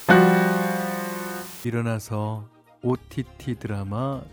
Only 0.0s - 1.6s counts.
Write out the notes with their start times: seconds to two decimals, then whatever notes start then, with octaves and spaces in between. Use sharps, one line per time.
0.09 F3 G3 F#4 F#6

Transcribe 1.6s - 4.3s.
일어나서 OTT 드라마